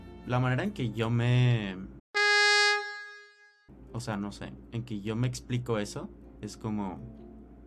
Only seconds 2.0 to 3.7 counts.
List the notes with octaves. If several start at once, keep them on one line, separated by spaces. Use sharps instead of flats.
G#4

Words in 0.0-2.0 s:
La manera en que yo me.